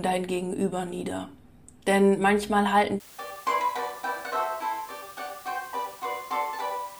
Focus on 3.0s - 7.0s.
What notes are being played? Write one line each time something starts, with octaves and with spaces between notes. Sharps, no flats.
G4 D5
E4 B4 D5 C6
B5
F#4 B4 D5 B5
E4 B4 D5 G5
F#5
F#4 A4 C5 E5
E4 A4 C5
G4 D5
G4 D5 F#5
F#4 C5 G5
G4 B4 D5 B5
F#4 B4 D5 C6
F#4 A4 D5 C6
A5
G4 B4 D5 B5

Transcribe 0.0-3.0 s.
dein Gegenüber nieder. Denn manchmal halten